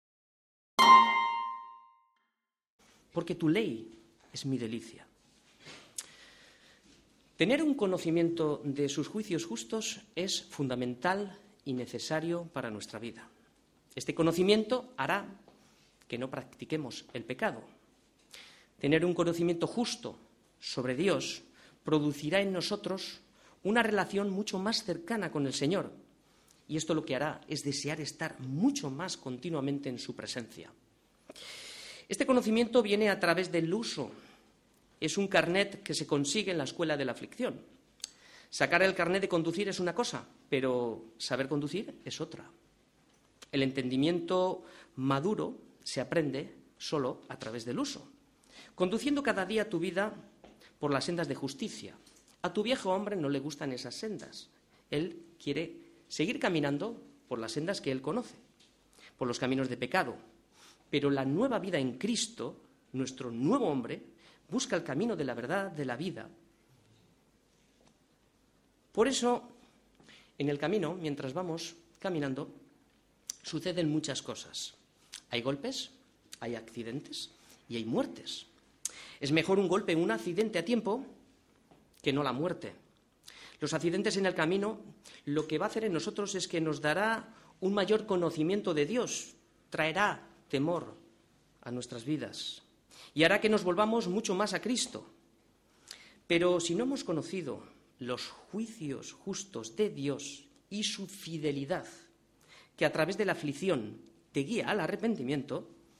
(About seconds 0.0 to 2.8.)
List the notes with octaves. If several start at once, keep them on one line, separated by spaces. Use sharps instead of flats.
A#5 C6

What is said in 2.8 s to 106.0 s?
porque tu ley es mi delicia. Tener un conocimiento de sus juicios justos es fundamental y necesario para nuestra vida. Este conocimiento hará que no practiquemos el pecado. Tener un conocimiento justo sobre Dios producirá en nosotros una relación mucho más cercana con el Señor. Y esto lo que hará es desear estar mucho más continuamente en su presencia. Este conocimiento viene a través del uso. Es un carnet que se consigue en la escuela de la aflicción. Sacar el carnet de conducir es una cosa, pero saber conducir es otra. El entendimiento maduro se aprende solo a través del uso, conduciendo cada día tu vida por las sendas de justicia. A tu viejo hombre no le gustan esas sendas. Él quiere seguir caminando por las sendas que él conoce, por los caminos de pecado, pero la nueva vida en Cristo nuestro nuevo hombre, busca el camino de la verdad, de la vida. Por eso, en el camino, mientras vamos caminando, suceden muchas cosas. Hay golpes, hay accidentes y hay muertes. Es mejor un golpe, un accidente a tiempo, que no la muerte. Los accidentes en el camino lo que va a hacer en nosotros es que nos dará un mayor conocimiento de Dios, traerá temor a nuestras vidas y hará que nos volvamos mucho más a Cristo. Pero si no hemos conocido los juicios justos de Dios y su fidelidad, que a través de la aflicción te guía al arrepentimiento,